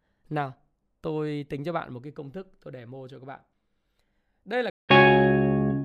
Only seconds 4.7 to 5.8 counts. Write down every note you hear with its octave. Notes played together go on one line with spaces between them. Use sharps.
C#2 F#4 C#5 G#5